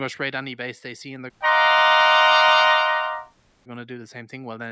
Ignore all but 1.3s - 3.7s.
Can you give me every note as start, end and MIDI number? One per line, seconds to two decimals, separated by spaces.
1.43 3.23 75
1.43 3.23 77
1.43 3.23 78
1.43 3.23 82
1.43 3.23 84
1.43 3.23 86